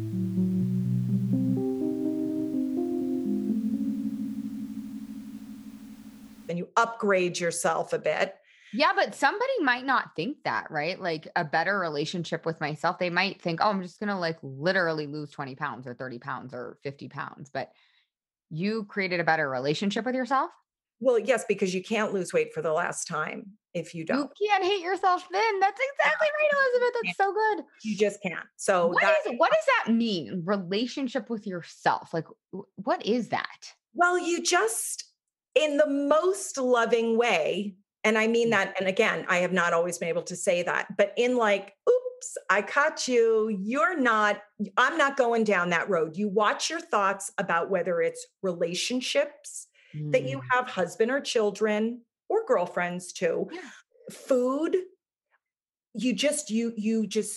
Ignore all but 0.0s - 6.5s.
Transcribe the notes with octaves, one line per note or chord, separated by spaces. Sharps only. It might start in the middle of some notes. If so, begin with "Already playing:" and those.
Already playing: A2 E4
F#3
F#3
B2
B2
G3
C4
G4
D#4
D#4
D#4
C4
F4
C4
G#3
A3
C#4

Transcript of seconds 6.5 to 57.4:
and you upgrade yourself a bit. Yeah, but somebody might not think that, right? Like a better relationship with myself. They might think, oh, I'm just going to like literally lose 20 pounds or 30 pounds or 50 pounds. But you created a better relationship with yourself? Well, yes, because you can't lose weight for the last time if you don't. You can't hate yourself then. That's exactly right, Elizabeth. That's so good. You just can't. So what, that, is, what does that mean? Relationship with yourself. Like what is that? Well, you just in the most loving way. And I mean mm. that, and again, I have not always been able to say that, but in like, oops, I caught you. You're not, I'm not going down that road. You watch your thoughts about whether it's relationships mm. that you mm. have husband or children or girlfriends too yeah. food you just you you just